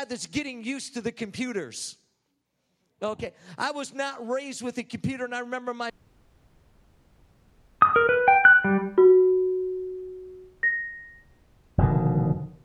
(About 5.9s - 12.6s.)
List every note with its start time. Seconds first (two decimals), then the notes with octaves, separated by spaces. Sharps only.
7.82 D#6
7.96 A#4
8.09 B4
8.28 G5
8.45 F#6
8.64 G3
8.98 F#4
10.63 A#6
11.78 F1 B2 D3 D#3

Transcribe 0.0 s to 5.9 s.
that's getting used to the computers. Okay, I was not raised with a computer, and I remember my